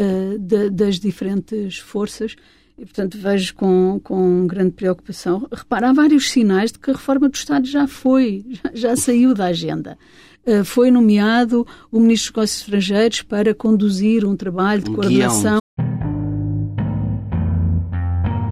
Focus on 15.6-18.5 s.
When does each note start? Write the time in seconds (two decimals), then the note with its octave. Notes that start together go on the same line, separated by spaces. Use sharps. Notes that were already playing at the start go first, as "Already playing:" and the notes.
15.78 B2 D#3 G3
16.00 G#1 D4
16.78 B1 G#2 D#3 A3
17.32 B1 F2 E3 A3
17.92 F2
18.23 F1 G#2 C3 A#3